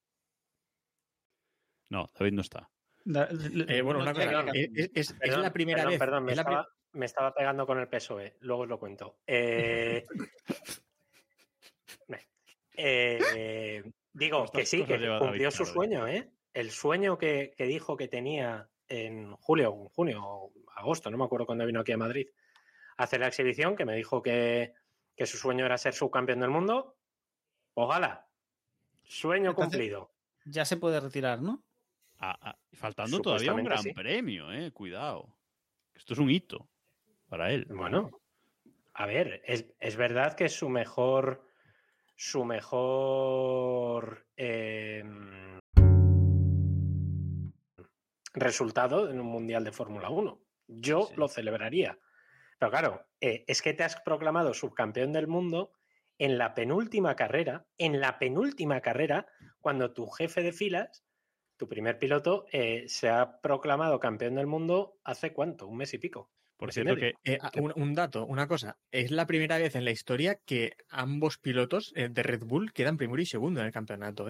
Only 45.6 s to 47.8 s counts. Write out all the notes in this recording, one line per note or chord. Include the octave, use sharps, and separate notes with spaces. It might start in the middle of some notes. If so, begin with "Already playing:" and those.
F#2 D3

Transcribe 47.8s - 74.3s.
resultado en un mundial de Fórmula 1. Yo Sí. lo celebraría. Pero claro, eh, es que te has proclamado subcampeón del mundo en la penúltima carrera, en la penúltima carrera, cuando tu jefe de filas, tu primer piloto, eh, se ha proclamado campeón del mundo hace cuánto, un mes y pico. Por cierto, que Eh, un, un dato, una cosa. Es la primera vez en la historia que ambos pilotos eh, de Red Bull quedan primero y segundo en el campeonato.